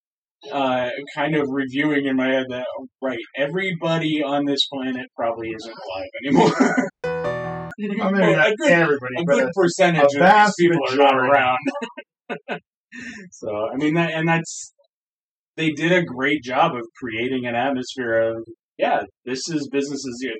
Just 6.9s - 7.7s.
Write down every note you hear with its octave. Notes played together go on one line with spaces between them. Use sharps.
E2 B4
B2 D5
E2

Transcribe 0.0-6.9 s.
uh, kind of reviewing in my head that right, everybody on this planet probably isn't alive anymore.